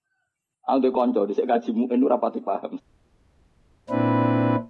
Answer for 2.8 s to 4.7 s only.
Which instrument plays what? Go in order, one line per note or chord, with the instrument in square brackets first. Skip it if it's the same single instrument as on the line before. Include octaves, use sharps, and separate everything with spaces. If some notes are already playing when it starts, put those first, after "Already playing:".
[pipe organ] A#2 C4 D4 E4 B4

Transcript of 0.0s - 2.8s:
Aku de konco dhisik kaji muin ora pati paham.